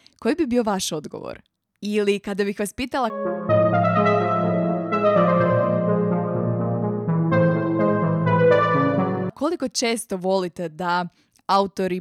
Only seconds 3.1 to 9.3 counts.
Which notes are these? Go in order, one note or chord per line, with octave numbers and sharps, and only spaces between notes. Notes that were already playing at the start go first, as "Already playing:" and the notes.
Already playing: G#3 C#5
F3
A2 D#5
A2 F5
E5
G#3 D#5
E5
F3
A2
A2
G#3 E5
D#5
F3 D5
C5
A#2 C5
A#2
G#3
F3
A#2
A#2
G#3
E3
A2 C5
A2
G#3 C5
E3
A2 B4
B4
A2 D5
D5
C#3
F#3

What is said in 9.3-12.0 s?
koliko često volite da autori,